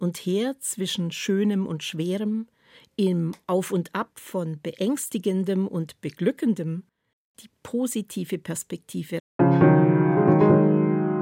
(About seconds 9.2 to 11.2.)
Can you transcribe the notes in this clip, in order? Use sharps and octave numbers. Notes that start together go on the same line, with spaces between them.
C#3 F3
D#3 F#3
G#3
D#3 F#3
G#3
D#3 F#3